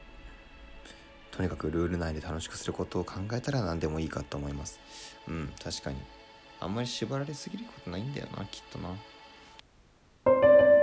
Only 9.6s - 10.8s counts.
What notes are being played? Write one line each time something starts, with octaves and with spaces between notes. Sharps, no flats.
C5
D5
D5